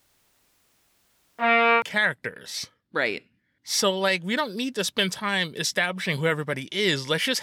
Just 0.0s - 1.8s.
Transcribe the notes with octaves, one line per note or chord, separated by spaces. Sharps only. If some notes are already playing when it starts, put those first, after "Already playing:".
A#3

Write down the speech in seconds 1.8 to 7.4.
characters. Right. So like we don't need to spend time establishing who everybody is. Let's just